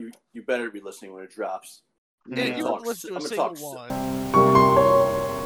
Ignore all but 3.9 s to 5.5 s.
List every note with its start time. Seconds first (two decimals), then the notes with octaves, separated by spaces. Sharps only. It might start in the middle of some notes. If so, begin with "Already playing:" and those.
Already playing: C3 G3 C4
4.34 C3 G3 A#3 C#6
4.55 C6
4.76 C#5